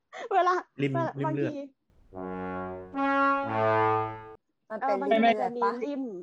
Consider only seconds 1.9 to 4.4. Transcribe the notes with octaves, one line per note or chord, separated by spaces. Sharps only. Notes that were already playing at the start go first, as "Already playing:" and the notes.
F#2
C#4
A2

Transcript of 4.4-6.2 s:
มันเอเป็อนมันริมไม่เลือดจะมีปะริม